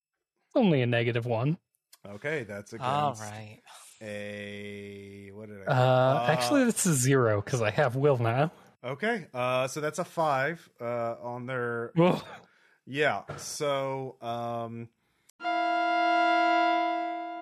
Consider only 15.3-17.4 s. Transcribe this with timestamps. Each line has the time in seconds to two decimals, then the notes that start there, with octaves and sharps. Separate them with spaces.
15.41 E4 F5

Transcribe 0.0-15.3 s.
only a negative one. Okay. That's against All right. a what did I? Uh, actually, this a zero because I have will now. Okay. Uh, so that's a five. Uh, on their Well, Yeah. So, um,